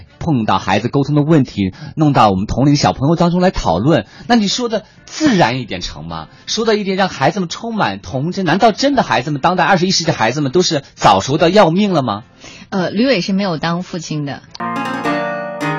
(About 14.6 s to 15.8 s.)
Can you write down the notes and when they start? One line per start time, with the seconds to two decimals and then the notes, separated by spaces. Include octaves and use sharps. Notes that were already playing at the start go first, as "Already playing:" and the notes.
Already playing: A#2 F3 A#3
14.76 C#4
14.85 C4
14.94 C#4
15.04 F#2 D#3 F#3 A#3 D4
15.61 D#3 G#3 D4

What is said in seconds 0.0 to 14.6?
碰到孩子沟通的问题，弄到我们同龄小朋友当中来讨论。那你说的自然一点成吗？说的一点让孩子们充满童真，难道真的孩子们，当代二十一世纪孩子们都是早熟的要命了吗？呃，吕伟是没有当父亲的，